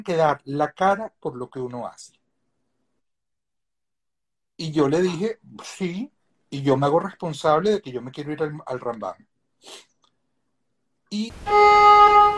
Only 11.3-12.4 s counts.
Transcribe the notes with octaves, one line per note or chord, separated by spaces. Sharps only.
G#4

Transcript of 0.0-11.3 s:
que dar la cara por lo que uno hace. Y yo le dije, sí, y yo me hago responsable de que yo me quiero ir al, al Rambam. Y